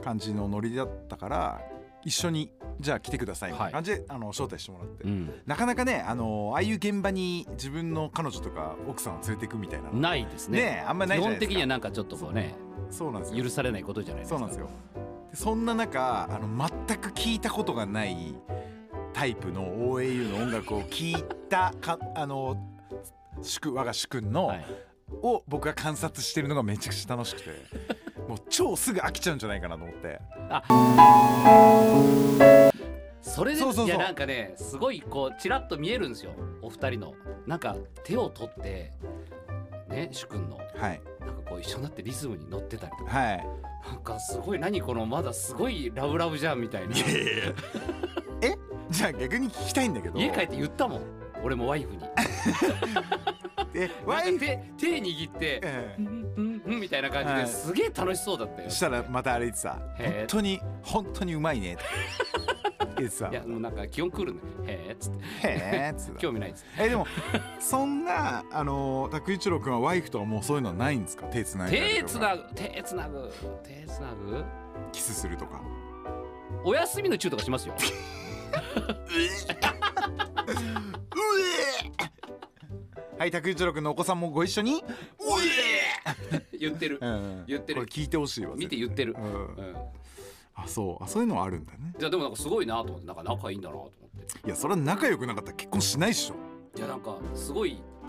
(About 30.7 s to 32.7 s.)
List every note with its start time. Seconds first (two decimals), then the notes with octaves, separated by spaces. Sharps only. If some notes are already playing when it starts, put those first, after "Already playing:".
Already playing: B2 A3 A5 C#6
30.98 B2 G#5 B5
31.45 A3 E5 G#5
31.93 C#3
32.40 C#3 C#5 E5